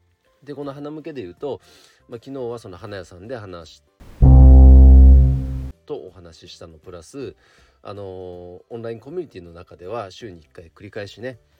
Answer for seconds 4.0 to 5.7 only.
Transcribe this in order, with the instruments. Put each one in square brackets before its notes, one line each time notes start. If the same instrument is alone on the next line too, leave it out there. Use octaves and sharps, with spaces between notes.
[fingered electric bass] C2 C3